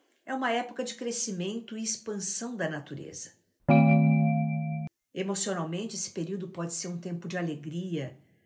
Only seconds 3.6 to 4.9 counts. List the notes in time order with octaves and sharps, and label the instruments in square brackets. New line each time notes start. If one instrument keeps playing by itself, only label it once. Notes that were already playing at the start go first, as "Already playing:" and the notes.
[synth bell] D#3 A3 F5 D7